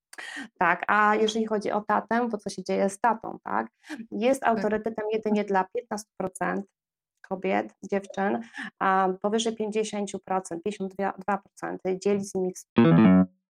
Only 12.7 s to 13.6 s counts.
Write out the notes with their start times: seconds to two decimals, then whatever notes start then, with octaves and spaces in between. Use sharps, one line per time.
12.78 A#2
12.85 E3
12.91 E2
12.98 A2
13.05 F#2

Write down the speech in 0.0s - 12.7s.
Tak, a jeżeli chodzi o tatę, to co się dzieje z tatą, tak? Jest tak. autorytetem jedynie dla 15% kobiet, dziewczyn, a powyżej 50%, 52% dzieli z, nimi,